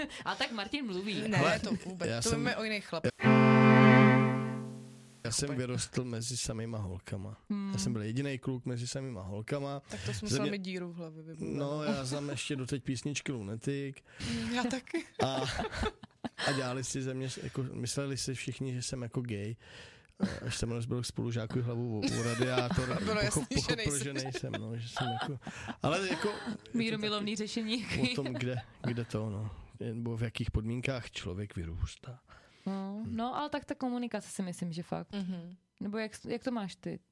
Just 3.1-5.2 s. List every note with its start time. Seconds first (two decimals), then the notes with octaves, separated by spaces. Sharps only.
3.20 C3 A3